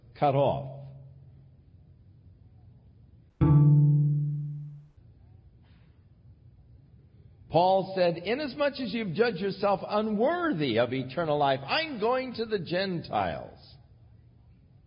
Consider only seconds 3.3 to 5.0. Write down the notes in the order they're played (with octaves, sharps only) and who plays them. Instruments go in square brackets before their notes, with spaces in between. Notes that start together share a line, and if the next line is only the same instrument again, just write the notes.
[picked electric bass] D3 E3